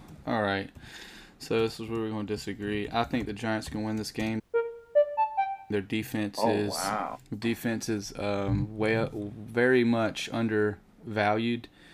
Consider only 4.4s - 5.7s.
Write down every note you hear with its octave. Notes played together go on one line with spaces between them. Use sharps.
A#4
D5
A5
G5